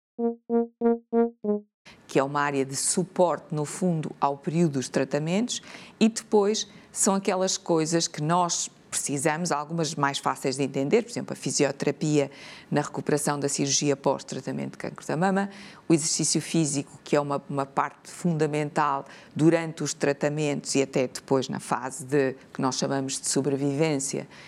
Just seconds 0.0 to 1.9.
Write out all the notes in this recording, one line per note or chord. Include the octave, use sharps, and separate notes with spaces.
A#3
A#3
A#3
A#3
G#3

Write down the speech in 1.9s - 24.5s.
que é uma área de suporte, no fundo, ao período dos tratamentos, e depois são aquelas coisas que nós precisamos, algumas mais fáceis de entender, por exemplo, a fisioterapia na recuperação da cirurgia pós-tratamento de cancro da mama, o exercício físico, que é uma, uma parte fundamental durante os tratamentos e até depois na fase de que nós chamamos de sobrevivência,